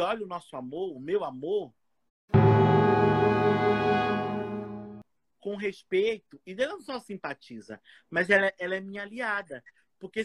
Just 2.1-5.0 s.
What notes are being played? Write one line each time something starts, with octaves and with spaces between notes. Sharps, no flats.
D#2 A2 G#3 B3 F#4 G#4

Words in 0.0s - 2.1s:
olha o nosso amor, o meu amor,